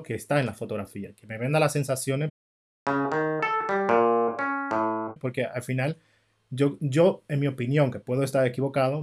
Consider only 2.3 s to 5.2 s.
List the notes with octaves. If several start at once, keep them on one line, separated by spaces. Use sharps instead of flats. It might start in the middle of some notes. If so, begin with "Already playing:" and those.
C#3
D#3
A4
G3
A#2
C#4
A2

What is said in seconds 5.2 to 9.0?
porque al final yo, yo en mi opinión, que puedo estar equivocado,